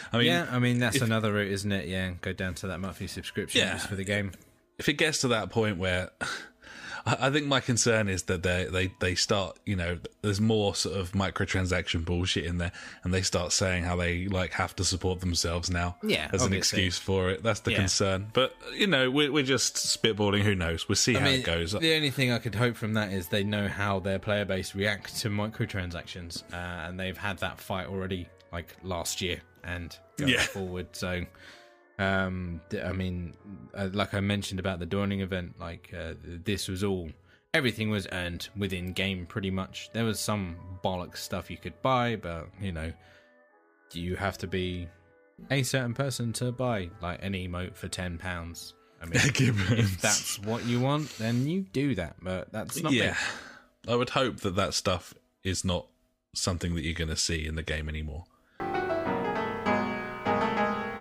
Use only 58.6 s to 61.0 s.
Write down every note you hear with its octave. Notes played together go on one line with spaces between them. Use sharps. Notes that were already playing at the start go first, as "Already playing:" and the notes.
Already playing: G2 D3 F3 A3 G4
F#4 F#5
E4 E5
C#2 B2 F#3 A#3
G#4
A3 A4
B1 B2 F#3 G#3 G#4
C2 B2 F#3 G#3 A#3 G#4
A3 A4
G#3 G#4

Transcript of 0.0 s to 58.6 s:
I mean, yeah, I mean that's if- another route, isn't it? Yeah, go down to that monthly subscription Yeah. for the game. if it gets to that point where I I think my concern is that they they they start you know there's more sort of microtransaction bullshit in there and they start saying how they like have to support themselves now Yeah, as an excuse for it that's the Yeah. concern but you know we're, we're just spitballing who knows we'll see how it goes The only thing I could hope from that is they know how their player base react to microtransactions, uh, and they've had that fight already, like last year and going Yeah. forward. So, um, I mean, uh, like I mentioned about the dawning event, like uh, this was all. Everything was earned within game, pretty much. There was some bollock stuff you could buy, but you know, you have to be a certain person to buy like an emote for ten pounds. I mean, if that's what you want, then you do that. But that's not yeah me. I would hope that that stuff is not something that you're going to see in the game anymore